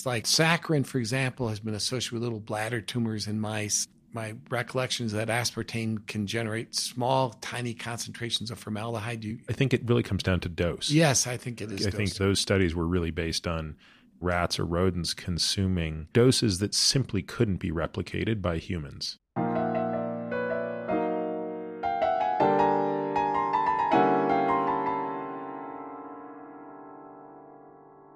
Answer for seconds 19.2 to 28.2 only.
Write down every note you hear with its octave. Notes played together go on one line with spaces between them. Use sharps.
A#2 F3 A#3 D#4 F5 G5
E5 F#5
E5 F#5
D5 E5
B4 C#5
D5 E5
F#3 A#3 D#4 D#5 F5
F5 G5
E5 F#5
F#5 G#5
D3 G3 A#3 D4 G5 A5
G#5 A#5
G#5 A#5
A#5 C6
A5 B5
A5 B5
G#5 A#5
D3 G3 A#3 C#4 E4 F#5 G#5
F5 G5
A#5 C6
A5 B5
A5 B5